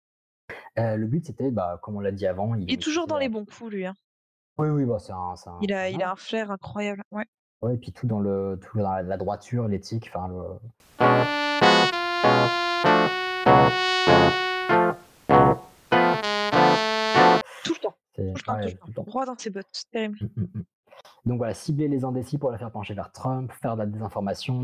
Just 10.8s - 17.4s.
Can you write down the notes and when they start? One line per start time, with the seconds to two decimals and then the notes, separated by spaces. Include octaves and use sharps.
11.00 B2 G#3 C#4 D4
11.61 F3 G#3 B3 F#4
11.92 F4
12.24 B2 G#3 C#4
12.84 F3 A3 D4 F#4
13.46 C#2 B2 F#3 F#4
14.07 F2 C#3 G#3
14.69 F3 A3 F4
15.30 C#2 B2 F#3
15.91 F3 A3 B3 F4 B4
16.23 G#3
16.52 D3 F3 A3 B3
17.15 F3 B3 D4 F#4 A4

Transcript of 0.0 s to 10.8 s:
Euh, le but, c'était, bah, comme on l'a dit avant, Il est toujours dans les bons. coups, lui. Hein. Oui, oui, bah, c'est un, Il, a, il a un flair incroyable. Ouais. Ouais, et puis tout dans le, tout dans la, la droiture, l'éthique, enfin, le,